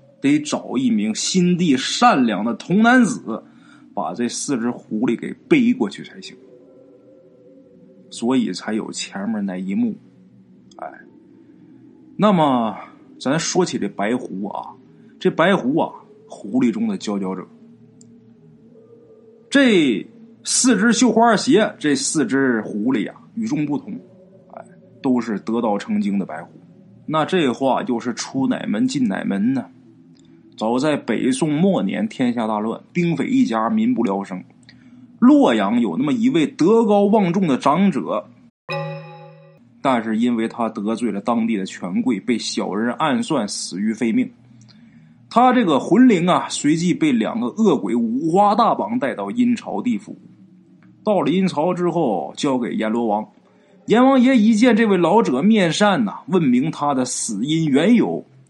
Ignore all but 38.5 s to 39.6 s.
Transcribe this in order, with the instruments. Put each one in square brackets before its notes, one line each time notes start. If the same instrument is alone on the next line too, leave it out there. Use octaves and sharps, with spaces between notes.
[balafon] D#3 F#4 C#5 G#5